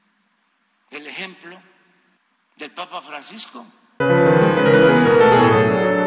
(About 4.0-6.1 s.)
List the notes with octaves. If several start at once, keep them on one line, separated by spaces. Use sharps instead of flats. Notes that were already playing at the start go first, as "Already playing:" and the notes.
Already playing: C#3 B4
F3
D#3
G#3
C#3 B4
A#4
E3 B4
B3 G#4
B2 A#4
A3 A4
G#4
A2
A4
F#3 A4
D4
F#3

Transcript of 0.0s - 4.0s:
el ejemplo del Papa Francisco,